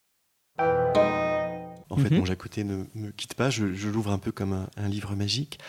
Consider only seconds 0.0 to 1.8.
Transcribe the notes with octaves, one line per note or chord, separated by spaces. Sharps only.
F2 B2 E3 B3 G5
G#3 D#4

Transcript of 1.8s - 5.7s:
En fait, mhm. mon Jacoté ne me quitte pas. Je, l'ouvre un peu comme un, livre magique.